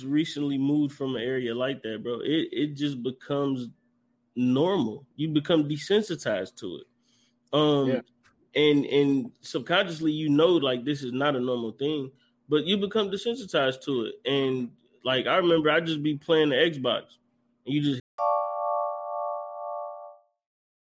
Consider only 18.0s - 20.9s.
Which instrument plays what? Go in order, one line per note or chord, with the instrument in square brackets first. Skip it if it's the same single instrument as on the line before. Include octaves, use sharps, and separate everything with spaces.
[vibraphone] D5 F5 G5 A5 C#6 D6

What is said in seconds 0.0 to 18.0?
recently moved from an area like that, bro, it, it just becomes normal. You become desensitized to it. Um yeah. and and subconsciously you know like this is not a normal thing, but you become desensitized to it. And like I remember I just be playing the Xbox and you just